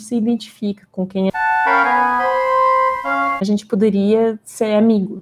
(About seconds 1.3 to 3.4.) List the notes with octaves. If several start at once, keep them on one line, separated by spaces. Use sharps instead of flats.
F#5 A5
C#4 A#4 F5 G5 B5 C#6
B3 G#5
C5 B5 C6
C#4 F5